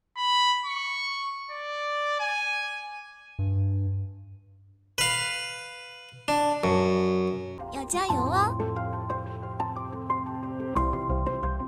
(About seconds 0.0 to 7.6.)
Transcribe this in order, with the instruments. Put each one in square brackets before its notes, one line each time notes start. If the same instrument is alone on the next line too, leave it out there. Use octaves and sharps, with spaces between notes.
[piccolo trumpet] B5
C#6
D5
G#5
[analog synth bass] G2
[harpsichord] B4 F5
D4
F#2